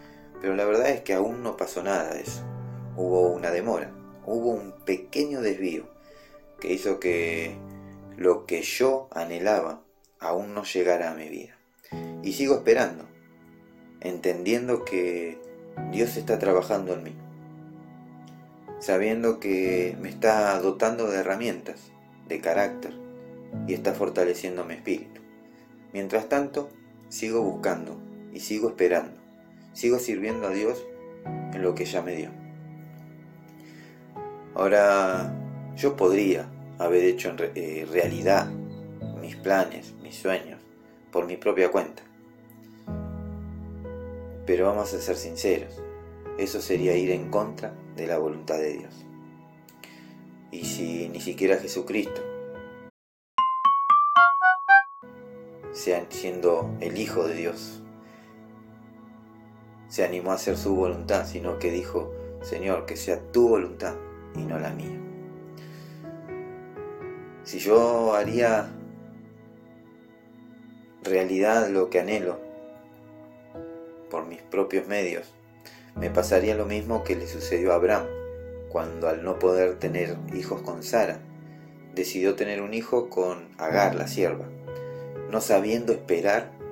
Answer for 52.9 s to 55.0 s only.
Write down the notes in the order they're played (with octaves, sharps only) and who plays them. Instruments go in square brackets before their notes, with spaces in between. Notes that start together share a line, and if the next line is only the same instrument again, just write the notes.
[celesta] C6
C#6
D6
[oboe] F5 [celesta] C#6
[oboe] F#5
G5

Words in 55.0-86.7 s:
siendo el Hijo de Dios, se animó a hacer su voluntad, sino que dijo, Señor, que sea tu voluntad y no la mía. Si yo haría realidad lo que anhelo por mis propios medios, me pasaría lo mismo que le sucedió a Abraham, cuando al no poder tener hijos con Sara, decidió tener un hijo con Agar, la sierva, no sabiendo esperar